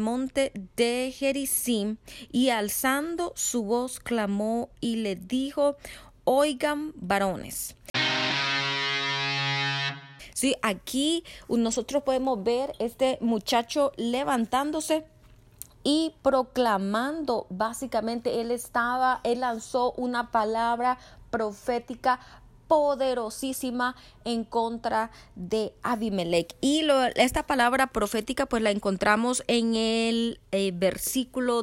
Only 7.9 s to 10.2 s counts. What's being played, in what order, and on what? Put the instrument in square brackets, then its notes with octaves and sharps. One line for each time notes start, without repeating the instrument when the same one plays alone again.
[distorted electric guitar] C3 D#4
C#3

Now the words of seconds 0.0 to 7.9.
monte de Gerizim y alzando su voz clamó y le dijo, oigan varones.